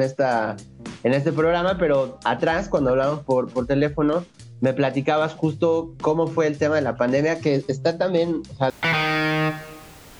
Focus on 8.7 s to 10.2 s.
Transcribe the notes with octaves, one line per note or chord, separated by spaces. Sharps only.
E3
D#3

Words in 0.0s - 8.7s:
esta, en este programa, pero atrás, cuando hablamos por, por teléfono, me platicabas justo cómo fue el tema de la pandemia, que está también, o sea,